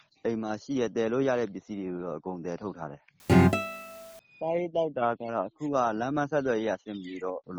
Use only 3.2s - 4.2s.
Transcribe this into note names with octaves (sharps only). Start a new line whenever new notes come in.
F#2 C3 F3
E5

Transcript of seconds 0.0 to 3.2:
အိမ်မှာရှိရတည်လို့ရတဲ့ပစ္စည်းတွေကိုတော့အကုန်တည်ထုတ်ထားတယ်